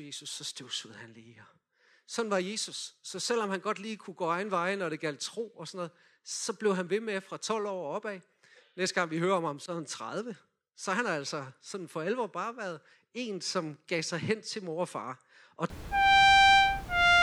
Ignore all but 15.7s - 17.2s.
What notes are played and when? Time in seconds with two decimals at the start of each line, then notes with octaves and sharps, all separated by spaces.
15.94 G5
16.91 F5